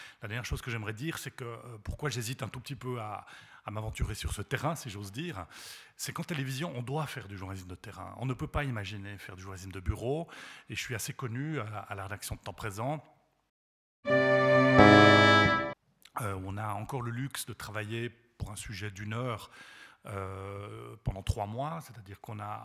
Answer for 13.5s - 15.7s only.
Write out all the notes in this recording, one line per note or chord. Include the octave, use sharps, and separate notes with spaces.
C3 D5
G#2 E4